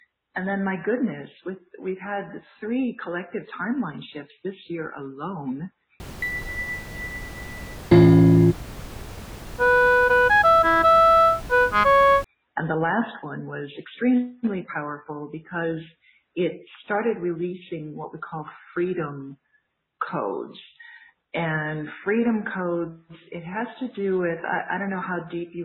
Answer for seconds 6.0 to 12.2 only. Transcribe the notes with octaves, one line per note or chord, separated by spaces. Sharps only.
B6
A2 E3 C#4 F4
B4
B4
G#5
E5
E4
E5
B4
G#3
C#5